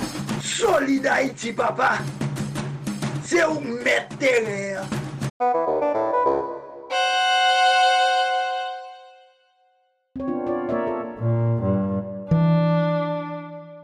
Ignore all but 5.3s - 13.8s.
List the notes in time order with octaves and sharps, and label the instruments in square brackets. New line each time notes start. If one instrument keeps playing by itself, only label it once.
[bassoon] B3
E3
D#2
D4
A2
B4
C#2
[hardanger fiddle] C5 F#5
[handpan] C4 C#5
B3 D4 F4
F4 C#5 D5
A#3 A#4 C#5 D5 E5
F4 A4
[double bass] A#2
G2
[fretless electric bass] E3 [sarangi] D4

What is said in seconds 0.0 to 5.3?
Solid Haïti, papa. C'est où mettre terrain.